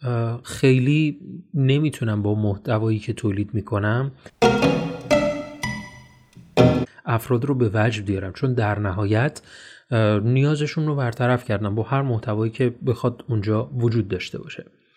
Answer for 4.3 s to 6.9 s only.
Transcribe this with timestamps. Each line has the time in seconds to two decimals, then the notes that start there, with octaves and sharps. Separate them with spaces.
4.42 A#3 F#4 A#4
4.62 E3 C#4
5.11 D4 E5
5.64 B5
6.58 F2 B2 D#3